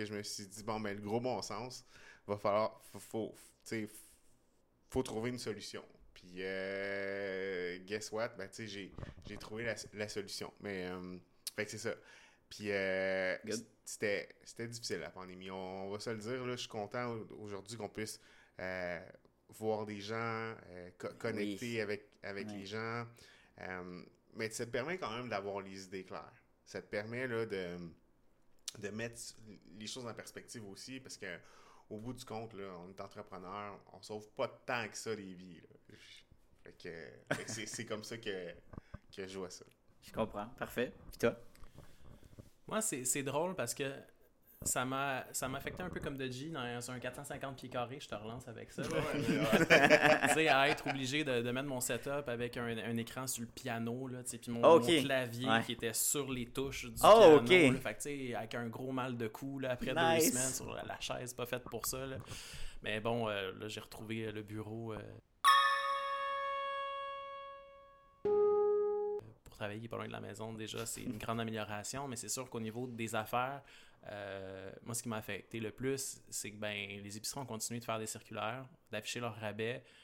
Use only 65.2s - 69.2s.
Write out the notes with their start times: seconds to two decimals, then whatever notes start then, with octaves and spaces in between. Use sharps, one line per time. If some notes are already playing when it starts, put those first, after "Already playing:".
65.45 C#5 C#6 D#6 A6
68.25 G#4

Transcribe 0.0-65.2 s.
je me suis dit, bon, ben, le gros bon sens, va falloir. Faut, faut, faut trouver une solution. Puis, euh, guess what? Ben, j'ai, trouvé la, la solution. Mais, euh, fait que c'est ça. Puis, euh, c'était, c'était difficile, la pandémie. On, on va se le dire, là, je suis content au- aujourd'hui qu'on puisse euh, voir des gens, euh, co- connecter Oui. avec, avec les gens. Euh, mais ça te permet quand même d'avoir les idées claires. Ça te permet, là, de de mettre les choses en perspective aussi, parce que au bout du compte, là, on est entrepreneur, on sauve pas tant que ça les vies. c'est, c'est comme ça que, que je vois ça. Je comprends. Parfait. Puis toi? Moi, c'est c'est drôle parce que ça m'a ça m'a affecté un peu comme de G dans un 450 pieds carrés, je te relance avec ça. tu sais, à être obligé de, de mettre mon setup avec un, un écran sur le piano, là, tu sais, puis mon, mon clavier Ouais. qui était sur les touches du Oh, piano. ok. là. fait que, tu sais, avec un gros mal de cou, là, après Nice. deux semaines sur la, la chaise, pas faite pour ça. là. Mais bon, euh, là, j'ai retrouvé le bureau euh,